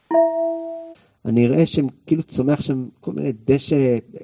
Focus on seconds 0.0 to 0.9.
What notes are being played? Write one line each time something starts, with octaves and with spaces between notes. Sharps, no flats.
E4 E5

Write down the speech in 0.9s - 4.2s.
אני אראה שהם כאילו צומח שם כל מיני דשא,